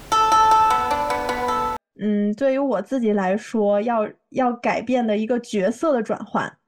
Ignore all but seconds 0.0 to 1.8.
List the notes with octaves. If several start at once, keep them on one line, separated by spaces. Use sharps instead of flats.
A4
A4
A4
B3
D4
B3
B3
A4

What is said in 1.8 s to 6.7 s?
嗯，对于我自己来说，要要改变的一个角色的转换，